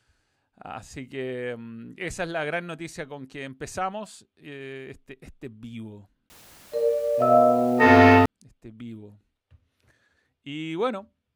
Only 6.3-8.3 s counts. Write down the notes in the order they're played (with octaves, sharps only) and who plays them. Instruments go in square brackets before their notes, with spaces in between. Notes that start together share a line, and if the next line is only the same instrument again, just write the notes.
[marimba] A#4 [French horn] D5
[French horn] B2 [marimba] D#5 F5 E6
[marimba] G2 C4 A#6 [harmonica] F4 A4 D#5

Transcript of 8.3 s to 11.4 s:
este vivo. Y bueno,